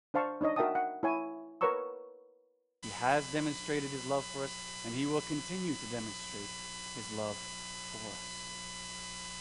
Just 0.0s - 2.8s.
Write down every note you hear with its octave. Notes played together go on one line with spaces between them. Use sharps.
D4 C5 F5 A5 C#6
D4 D#4 C#5 D#5
F#4 A#4 E5 G5 A5 D#6
F#5
E4 C#5 G#5
A#4 B4 C#5 A#5 C#6 E6